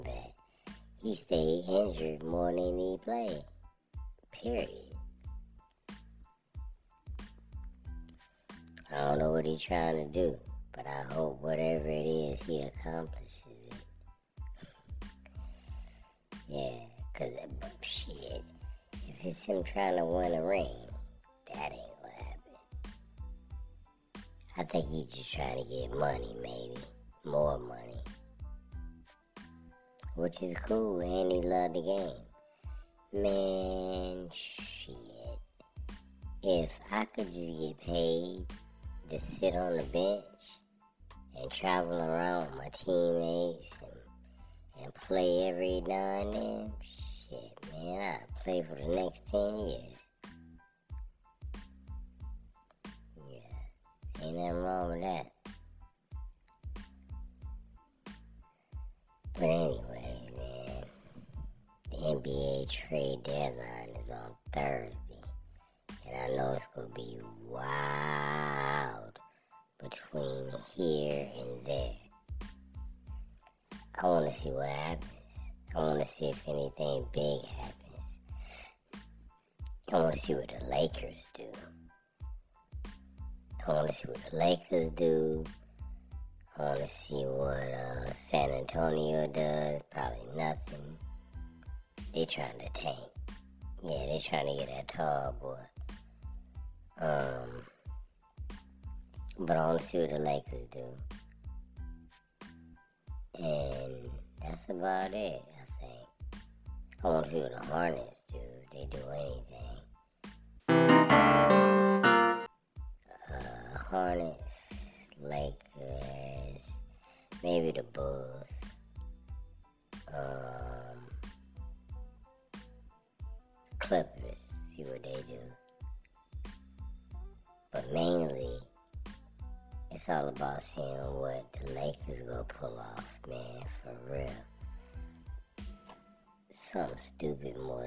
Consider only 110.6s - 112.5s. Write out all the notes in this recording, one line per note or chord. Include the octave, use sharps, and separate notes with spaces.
C3 E3
A#3 C4 D#4
C#2 A3 A#3 D4 B6
G3 C5
A#3 F4 A#4 E6 F#6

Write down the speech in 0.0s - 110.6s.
back. He stayed injured more than he played. Period. I don't know what he's trying to do, but I hope whatever it is, he accomplishes it. yeah, cause shit, if it's him trying to win a ring, that ain't I think he's just trying to get money, maybe. More money. Which is cool, and he loved the game. Man, shit. If I could just get paid to sit on the bench and travel around with my teammates and, and play every now and then, shit, man, I'd play for the next 10 years. Nothing wrong with that. But anyway, man, the NBA trade deadline is on Thursday. And I know it's going to be wild between here and there. I want to see what happens. I want to see if anything big happens. I want to see what the Lakers do. I want to see what the Lakers do. I want to see what uh, San Antonio does. Probably nothing. They trying to tank. Yeah, they trying to get that tall boy. Um, but I want to see what the Lakers do. And that's about it, I think. I want to see what the Hornets do. They do anything.